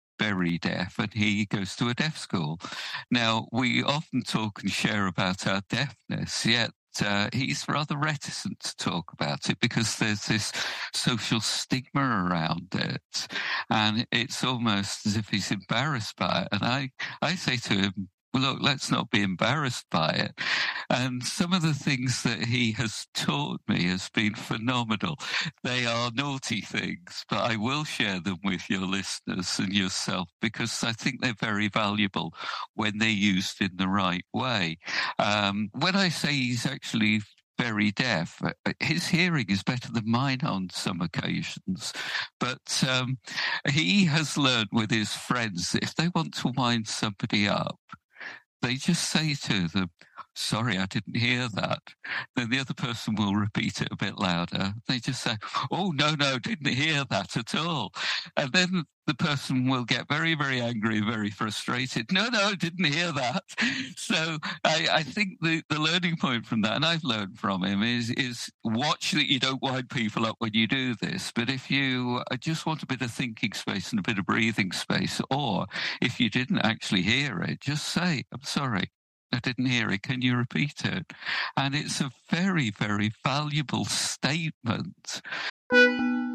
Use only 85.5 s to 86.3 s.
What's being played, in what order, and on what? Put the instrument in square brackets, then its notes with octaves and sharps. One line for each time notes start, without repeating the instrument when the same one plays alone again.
[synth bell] B3 [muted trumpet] B4
[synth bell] B3